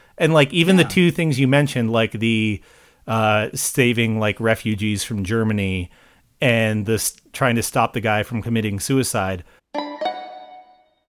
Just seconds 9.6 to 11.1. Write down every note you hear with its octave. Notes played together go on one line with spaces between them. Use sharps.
D4 B5
D#5 F#5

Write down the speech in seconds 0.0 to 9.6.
And like even the two things you mentioned, like the uh, saving like refugees from Germany and this trying to stop the guy from committing suicide.